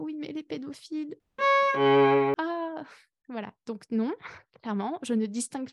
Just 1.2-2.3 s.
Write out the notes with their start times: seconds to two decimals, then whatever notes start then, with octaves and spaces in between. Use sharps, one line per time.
1.39 C#5
1.76 C#3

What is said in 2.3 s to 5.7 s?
ah Voilà, donc non, clairement, je ne distingue